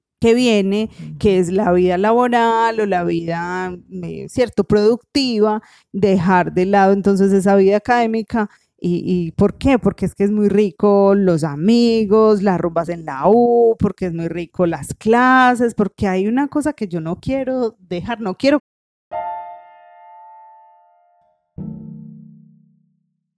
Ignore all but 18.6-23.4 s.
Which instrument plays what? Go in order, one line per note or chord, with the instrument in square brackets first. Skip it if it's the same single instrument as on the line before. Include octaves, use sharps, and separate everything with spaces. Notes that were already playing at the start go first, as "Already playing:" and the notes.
[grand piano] D#5 F5 A5
[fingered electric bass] D#3 F#3 G#3 A3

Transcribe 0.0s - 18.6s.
que viene, que es la vida laboral o la vida, eh, cierto, productiva, dejar de lado entonces esa vida académica. ¿Y, ¿Y por qué? Porque es que es muy rico los amigos, las rumbas en la U, porque es muy rico las clases, porque hay una cosa que yo no quiero dejar, no quiero